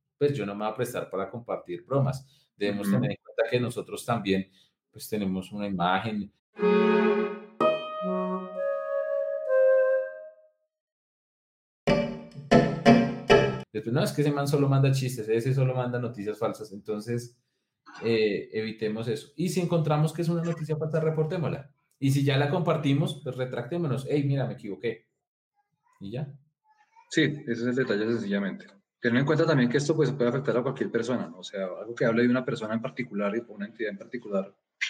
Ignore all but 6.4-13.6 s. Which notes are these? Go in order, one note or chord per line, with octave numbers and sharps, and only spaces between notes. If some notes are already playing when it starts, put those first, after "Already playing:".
F#3 A3 G#4
D#5
F#3
C#5
C5
D#2 D4
C#3 E3 G#3 A4
C#3 F#3 A#3 C4 C#4
C2 G2 D4 E4 G#4 A4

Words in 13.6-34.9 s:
Después, no, es que ese man solo manda chistes, ese solo manda noticias falsas. Entonces, eh, evitemos eso. Y si encontramos que es una noticia falsa, reportémosla. Y si ya la compartimos, pues retractémonos. Hey, mira, me equivoqué. Y ya. Sí, ese es el detalle sencillamente. Tener en cuenta también que esto pues, puede afectar a cualquier persona, ¿no? o sea, algo que hable de una persona en particular y una entidad en particular,